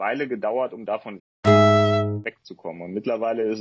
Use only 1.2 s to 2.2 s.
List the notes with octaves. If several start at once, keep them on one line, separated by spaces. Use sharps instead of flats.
G#2 G#4 E5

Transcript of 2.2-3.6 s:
wegzukommen. Und mittlerweile ist